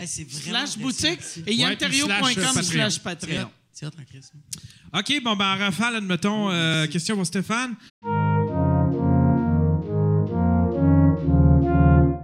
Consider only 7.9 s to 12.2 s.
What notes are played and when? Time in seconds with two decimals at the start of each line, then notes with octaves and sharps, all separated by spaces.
8.04 G#2 D#3 A#4
8.49 F2 C#3 F3 D#4
8.94 F2 C#3 F3 A#3
9.39 F2 D#3
9.84 G#2 D#3 G#3
10.29 F2 F3 A#3
10.73 F2 D#3 C#4
11.19 D#2 C#3 F3
11.63 D#2 C#3 F3 F4